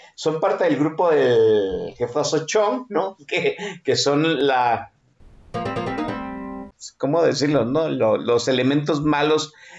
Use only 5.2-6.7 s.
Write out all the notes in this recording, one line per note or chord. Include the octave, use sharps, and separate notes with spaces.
F3 A#3
G3 C4
F3 A#3
G3 C4
A#3 D#4
G3 C4